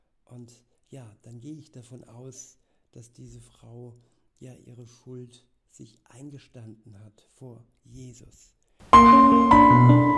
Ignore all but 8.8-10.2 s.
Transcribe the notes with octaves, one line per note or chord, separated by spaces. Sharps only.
A#3 C6
C#4
A#3
D4 B5
B2
D4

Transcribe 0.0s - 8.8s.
Und ja, dann gehe ich davon aus, dass diese Frau ja ihre Schuld sich eingestanden hat vor Jesus.